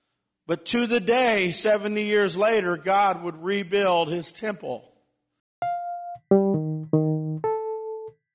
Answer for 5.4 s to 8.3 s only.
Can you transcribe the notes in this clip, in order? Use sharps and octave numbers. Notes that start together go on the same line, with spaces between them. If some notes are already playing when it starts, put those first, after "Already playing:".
F5
G3
D#3
D#3
A4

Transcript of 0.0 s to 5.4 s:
But to the day, 70 years later, God would rebuild his temple.